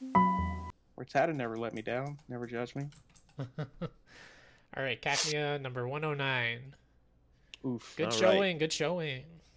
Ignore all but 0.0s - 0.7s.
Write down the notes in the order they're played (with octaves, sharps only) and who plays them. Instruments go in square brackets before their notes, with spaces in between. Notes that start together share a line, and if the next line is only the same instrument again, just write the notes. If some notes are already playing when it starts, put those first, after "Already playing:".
Already playing: [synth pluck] C4
[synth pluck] F#3 [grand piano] B5
[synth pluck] E2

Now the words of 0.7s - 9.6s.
Rattata never let me down. Never judged me. All right, Cacnea number 109. Oof. Good All showing, good showing.